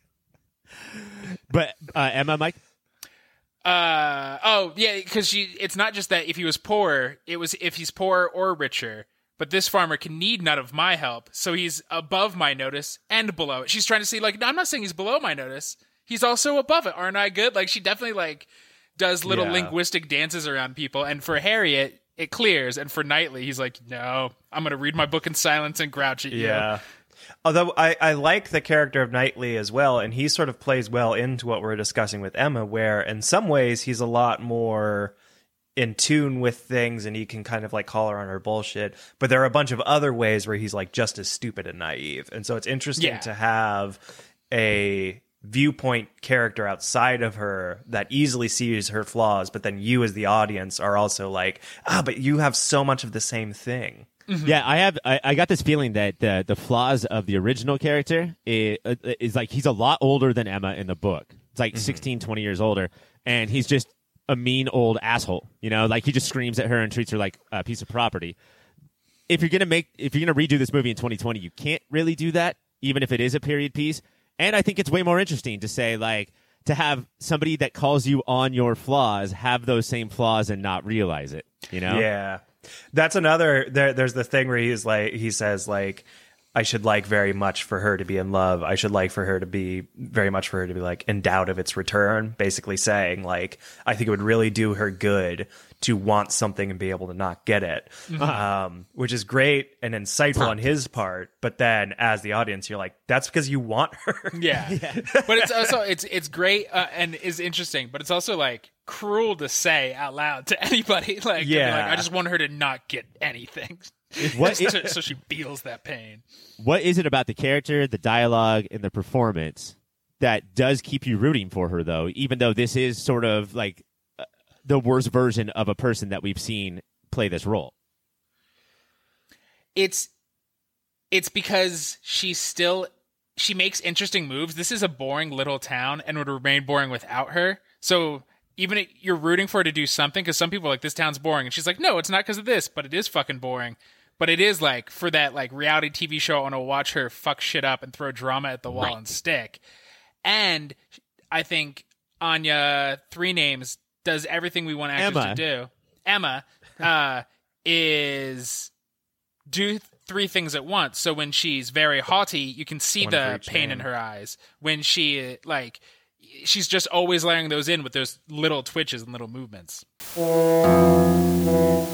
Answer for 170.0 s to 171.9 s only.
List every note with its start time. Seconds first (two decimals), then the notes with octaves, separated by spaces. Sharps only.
170.18 E3
170.64 F2
171.43 E3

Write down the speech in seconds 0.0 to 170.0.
But uh, Emma, Mike, Uh oh, yeah, because she it's not just that if he was poor, it was if he's poor or richer. But this farmer can need none of my help, so he's above my notice and below it. She's trying to see, like, no, I'm not saying he's below my notice. He's also above it. Aren't I good? Like, she definitely like does little Yeah. linguistic dances around people. And for Harriet, it clears. And for Knightley, he's like, no, I'm gonna read my book in silence and grouch at you. Yeah. Although I, I like the character of Knightley as well, and he sort of plays well into what we're discussing with Emma, where in some ways he's a lot more in tune with things and he can kind of like call her on her bullshit. But there are a bunch of other ways where he's like just as stupid and naive. And so it's interesting Yeah. to have a viewpoint character outside of her that easily sees her flaws, but then you as the audience are also like, ah, but you have so much of the same thing. Mm-hmm. yeah, I have. I, I got this feeling that the the flaws of the original character is, uh, uh, is like he's a lot older than Emma in the book. It's like mm-hmm. 16, 20 years older, and he's just a mean old asshole. You know, like he just screams at her and treats her like a piece of property. if you're gonna make if you're gonna redo this movie in 2020, you can't really do that, even if it is a period piece. And I think it's way more interesting to say like to have somebody that calls you on your flaws have those same flaws and not realize it. You know? Yeah. That's another there there's the thing where he's like he says like I should like very much for her to be in love. I should like for her to be very much for her to be like in doubt of its return, basically saying like I think it would really do her good to want something and be able to not get it. Um, which is great and insightful on his part, but then as the audience you're like that's because you want her. Yeah. but it's also it's it's great uh, and is interesting, but it's also like cruel to say out loud to anybody. Like, Yeah. like, I just want her to not get anything, What so, so she feels that pain. what is it about the character, the dialogue, and the performance that does keep you rooting for her, though? Even though this is sort of like the worst version of a person that we've seen play this role. it's it's because she's still she makes interesting moves. This is a boring little town and would remain boring without her. So even it, you're rooting for her to do something because some people are like this town's boring, and she's like, no, it's not because of this, but it is fucking boring. But it is like for that like reality TV show, I want to watch her fuck shit up and throw drama at the wall and stick. And I think Anya, three names, does everything we want actors Emma. to do. Emma uh, is do three things at once. So when she's very haughty, you can see One the pain name. in her eyes. When she like, she's just always layering those in with those little twitches and little movements.